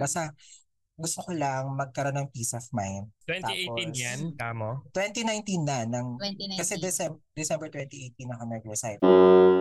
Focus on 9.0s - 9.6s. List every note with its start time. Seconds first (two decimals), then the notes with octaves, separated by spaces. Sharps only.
9.02 F#2